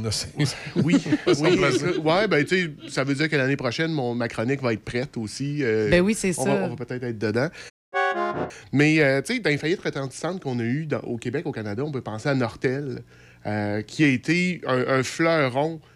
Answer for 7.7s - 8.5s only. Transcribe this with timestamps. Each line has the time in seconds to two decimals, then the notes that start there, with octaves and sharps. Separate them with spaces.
7.94 G4 C#5 F#5
8.14 G#3 F4
8.32 F2 B2 D3